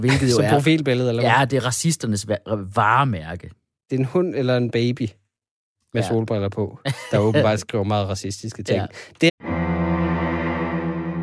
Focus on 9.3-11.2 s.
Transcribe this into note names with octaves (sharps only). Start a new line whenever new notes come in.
E2 E3 F3